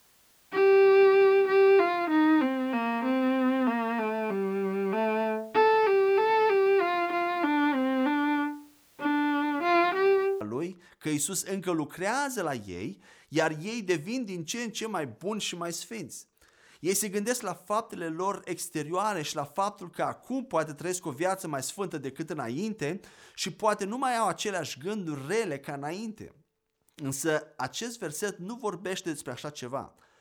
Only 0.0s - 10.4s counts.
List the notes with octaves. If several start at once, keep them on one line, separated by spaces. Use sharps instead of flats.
G4
G4
F4
D#4
C4
A#3
C4
A#3
A3
G3
A3
A4
G4
A4
G4
F4
F4
D4
C4
D4
D4
F4
G4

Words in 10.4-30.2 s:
lui, că Isus încă lucrează la ei, iar ei devin din ce în ce mai buni și mai sfinți. Ei se gândesc la faptele lor exterioare și la faptul că acum poate trăiesc o viață mai sfântă decât înainte și poate nu mai au aceleași gânduri rele ca înainte. Însă acest verset nu vorbește despre așa ceva.